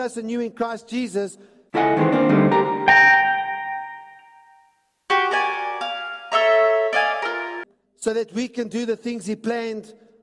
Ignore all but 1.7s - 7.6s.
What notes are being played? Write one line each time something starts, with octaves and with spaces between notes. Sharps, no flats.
C#2 E4 A4 D#5 F#5 G#5
D#3 E3 G#3 A3 C4
A#3 C4 D4
D3 G3 A3 A#3 C4 D#4
G4 A#4 A#5
G5 A#5
F#4 G4 G5
A#4 D5 G#5
F5
A4 C#5 E5 A#5
D5 D#5 F5 G#5
F4 A#4